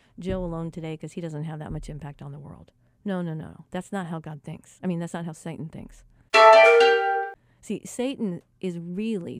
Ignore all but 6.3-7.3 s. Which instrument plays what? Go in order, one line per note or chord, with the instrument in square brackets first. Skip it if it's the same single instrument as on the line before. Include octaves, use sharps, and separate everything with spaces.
[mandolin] A4 C#6 D6 [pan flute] E5
[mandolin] D5 G5
[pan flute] A#4
[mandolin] G4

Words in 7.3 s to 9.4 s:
See, Satan is really